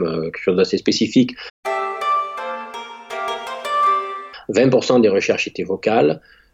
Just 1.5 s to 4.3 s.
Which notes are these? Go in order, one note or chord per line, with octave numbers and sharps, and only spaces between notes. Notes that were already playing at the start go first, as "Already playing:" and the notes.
A3 D4 G4 E5
D5
A#3 D4 A4 C5
A#4
A#3 E4 G4 A#4
A#4
C5
D5
C4 G4